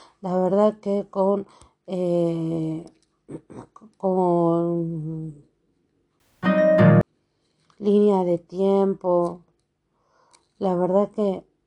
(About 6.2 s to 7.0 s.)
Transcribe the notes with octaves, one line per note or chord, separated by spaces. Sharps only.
F#3 G3 C4 D#4 D#5
A#6
A#2 D#3 F3 F#3 G#3 F4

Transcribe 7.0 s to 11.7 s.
línea de tiempo. La verdad que